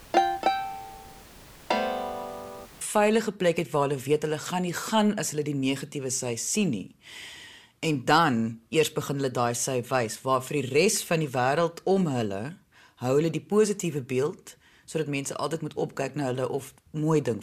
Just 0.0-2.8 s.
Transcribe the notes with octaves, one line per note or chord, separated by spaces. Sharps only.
F4 G5
A4 G5
G3 A3 B3 C5